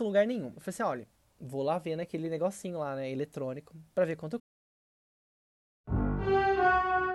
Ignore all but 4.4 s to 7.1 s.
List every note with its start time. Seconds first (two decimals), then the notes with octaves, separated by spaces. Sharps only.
5.90 G1
6.23 G4
6.60 F#4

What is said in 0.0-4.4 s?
em lugar nenhum. Eu falei assim, olha, vou lá ver naquele negocinho lá, né, eletrônico, para ver quanto